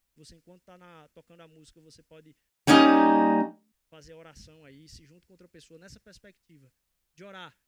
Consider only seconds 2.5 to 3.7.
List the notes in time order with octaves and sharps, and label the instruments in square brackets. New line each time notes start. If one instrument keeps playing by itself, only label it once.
[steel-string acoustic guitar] G3 A#3 C#4 D#4 D#5